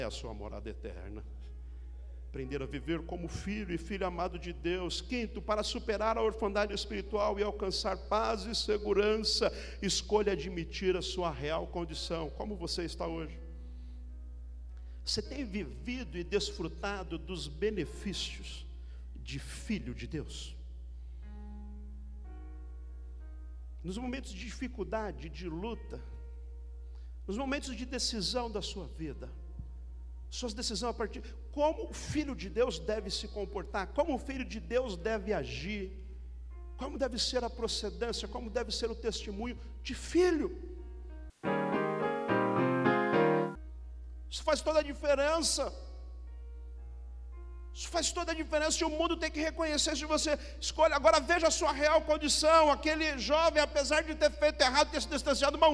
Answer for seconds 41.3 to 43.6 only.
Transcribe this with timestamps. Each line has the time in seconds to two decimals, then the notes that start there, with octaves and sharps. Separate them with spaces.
41.43 D#3 G3 A#3 C#4 G#4
41.72 D#3 G#3 D#4 G4
42.00 A#3 C#4 G#4
42.28 A#2 G3 C4 D#4 G4
42.56 C3 F3 C4
42.85 G#3 C4 F4 G#4
43.13 D#3 G3 C#4 F4 A#4